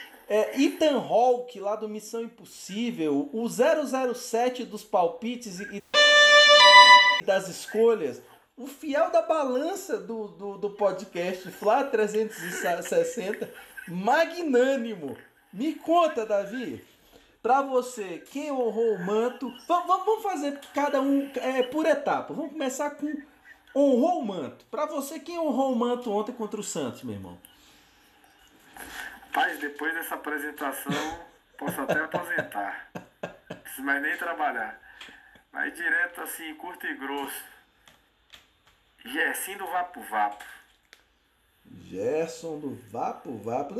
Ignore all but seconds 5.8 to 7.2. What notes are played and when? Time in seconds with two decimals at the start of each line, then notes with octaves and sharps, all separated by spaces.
5.95 D5
6.60 B5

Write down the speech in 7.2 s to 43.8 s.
das escolhas, o fiel da balança do, do, do podcast Flá 360, magnânimo. Me conta, Davi, para você, quem honrou o manto? Vamos, fazer cada um é, por etapa. Vamos começar com honrou o manto. Para você, quem honrou o manto ontem contra o Santos, meu irmão? Paz, depois dessa apresentação Posso até aposentar. Não preciso mais nem trabalhar. Mas direto assim, curto e grosso. Gerson do Vapo Vapo. Gerson do Vapo Vapo.